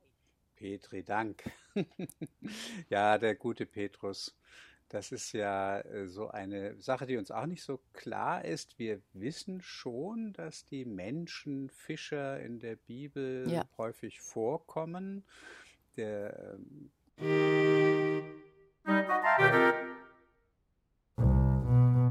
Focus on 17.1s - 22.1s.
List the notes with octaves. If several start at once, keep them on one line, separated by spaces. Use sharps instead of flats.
D#3 G4
G3 D#4
F#4 D#5
E5 F5 G5 A5 A#5 C6
C#2 B2 D#3 G4
G#3 C4 F4 G4 A4 A#4
C2
B2